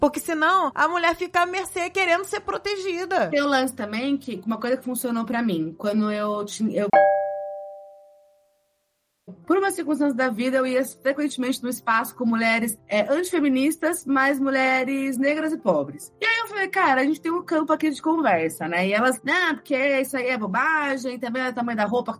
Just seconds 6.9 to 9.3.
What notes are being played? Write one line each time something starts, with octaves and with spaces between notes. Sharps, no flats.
D5 G5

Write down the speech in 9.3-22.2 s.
por uma circunstância da vida, eu ia frequentemente no espaço com mulheres é, antifeministas, mas mulheres negras e pobres. E aí eu falei, cara, a gente tem um campo aqui de conversa, né? E elas, não, porque isso aí é bobagem, também é o tamanho da roupa que